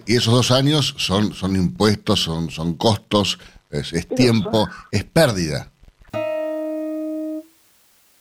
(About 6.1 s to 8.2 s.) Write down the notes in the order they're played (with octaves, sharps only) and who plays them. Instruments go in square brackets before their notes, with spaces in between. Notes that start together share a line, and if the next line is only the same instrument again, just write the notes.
[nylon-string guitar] D#4 D#5 E5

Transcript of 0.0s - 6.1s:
y, y esos dos años son, son impuestos, son, son costos, es, tiempo, son- es pérdida.